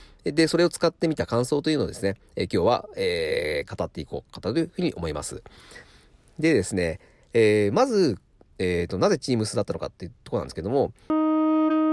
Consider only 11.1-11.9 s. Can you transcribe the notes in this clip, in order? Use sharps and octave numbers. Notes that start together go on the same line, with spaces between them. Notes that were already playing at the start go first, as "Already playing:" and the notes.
Already playing: D#4
D#4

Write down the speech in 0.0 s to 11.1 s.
で、それを使ってみた感想というのをですね、え今日は、えー、語っていこうかというふうに思います。でですね、えー、まず、えっ、ー、と、なぜ Teams だったのかっていうところなんですけども、